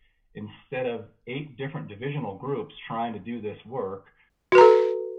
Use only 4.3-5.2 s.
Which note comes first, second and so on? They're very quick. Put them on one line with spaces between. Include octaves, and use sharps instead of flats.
F#4 B4 A#5 A4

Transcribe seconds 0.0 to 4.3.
instead of eight different divisional groups trying to do this work,